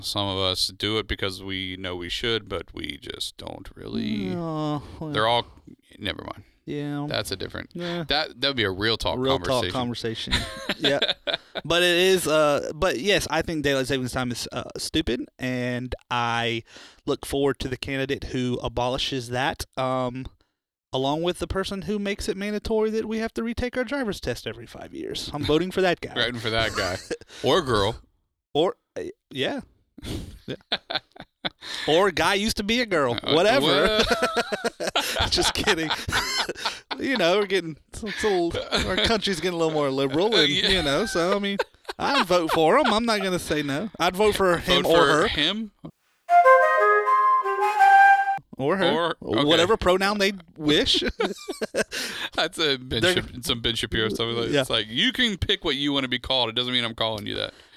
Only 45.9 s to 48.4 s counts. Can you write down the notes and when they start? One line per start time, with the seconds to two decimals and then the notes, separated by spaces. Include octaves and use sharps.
46.29 F5
46.44 C5
46.61 D#5
46.79 G#4
47.06 C6
47.43 G4
47.60 G#5
47.79 G5